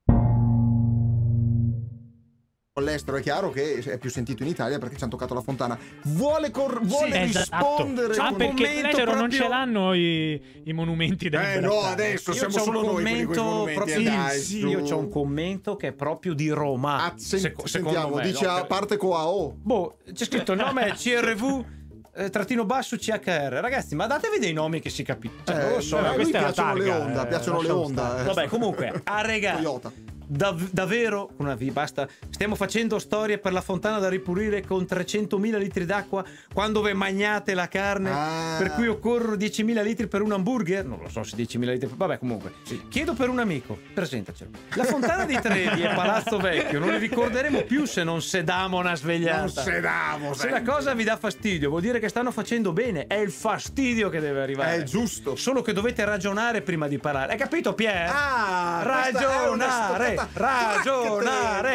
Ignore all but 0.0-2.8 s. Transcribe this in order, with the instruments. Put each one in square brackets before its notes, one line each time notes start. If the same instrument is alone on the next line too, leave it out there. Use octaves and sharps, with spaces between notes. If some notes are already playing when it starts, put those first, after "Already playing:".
[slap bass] F#1 A#2 A#3